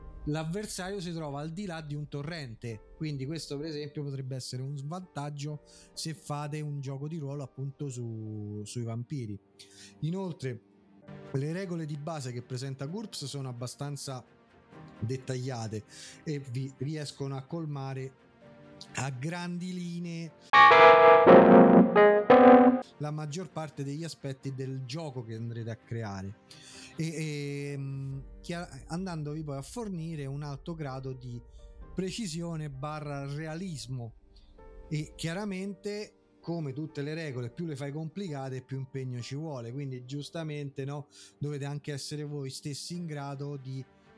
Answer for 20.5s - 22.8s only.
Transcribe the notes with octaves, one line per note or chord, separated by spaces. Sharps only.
G#5 C#6 D6 A#6
A#4 B4 E5 G#5 D6 C7
F3 F#3 G#3 A#3 C4
G#4 D#5
B3 C4 D5